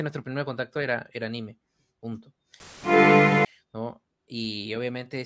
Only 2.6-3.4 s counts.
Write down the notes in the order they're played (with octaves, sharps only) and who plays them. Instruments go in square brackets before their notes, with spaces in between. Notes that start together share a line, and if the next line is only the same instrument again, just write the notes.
[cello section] D3 G3 G#3 F4 A4 B4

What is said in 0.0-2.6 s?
nuestro primer contacto era, era anime, punto,